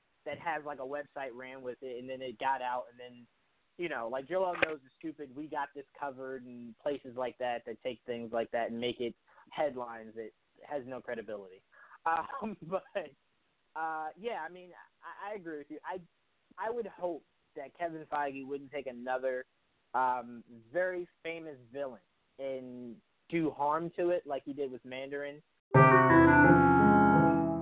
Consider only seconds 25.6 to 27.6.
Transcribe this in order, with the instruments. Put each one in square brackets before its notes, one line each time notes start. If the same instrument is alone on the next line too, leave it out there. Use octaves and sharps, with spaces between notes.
[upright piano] C3 [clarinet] G4
[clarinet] F#4
[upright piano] E2 [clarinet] E4
[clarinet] D4
[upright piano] F3 [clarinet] C#4
[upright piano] G#3
E3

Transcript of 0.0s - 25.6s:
that has like a website ran with it, and then it got out, and then you know, like Joel knows is stupid. We got this covered, and places like that that take things like that and make it headlines that has no credibility. Um, but uh, yeah, I mean, I, I agree with you. I I would hope that Kevin Feige wouldn't take another um, very famous villain and do harm to it like he did with Mandarin.